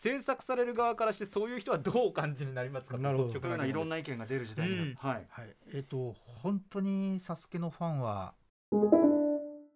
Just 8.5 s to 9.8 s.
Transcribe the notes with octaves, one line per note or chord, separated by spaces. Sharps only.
G#3
G#4
E4
D4